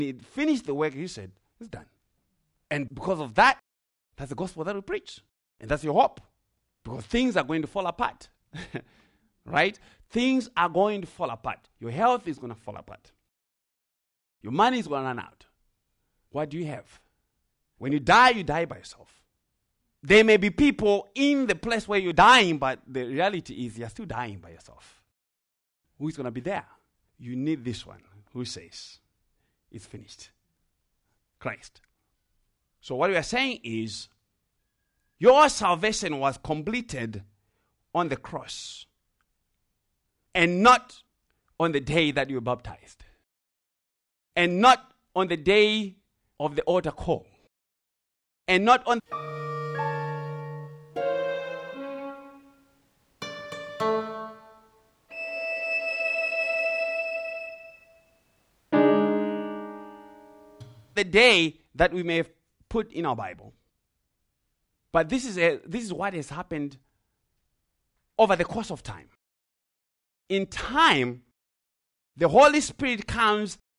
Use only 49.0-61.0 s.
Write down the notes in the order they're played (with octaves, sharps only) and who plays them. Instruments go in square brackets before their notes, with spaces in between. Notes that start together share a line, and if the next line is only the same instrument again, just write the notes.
[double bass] D3 [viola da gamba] A#4 [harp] D#5 D6
[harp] C#5 A5
[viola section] E3 C5 [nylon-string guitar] A#4 C#5 F5
[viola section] C#4
[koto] D5
D5
A3
[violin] E5 E7
[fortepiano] G#3 D4 D#4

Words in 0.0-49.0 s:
he finished the work, he said, It's done. And because of that, that's the gospel that we preach. And that's your hope. Because things are going to fall apart. right? Things are going to fall apart. Your health is going to fall apart. Your money is going to run out. What do you have? When you die, you die by yourself. There may be people in the place where you're dying, but the reality is you're still dying by yourself. Who's going to be there? You need this one who says, It's finished. Christ. So, what we are saying is, your salvation was completed on the cross and not on the day that you were baptized and not on the day of the altar call and not on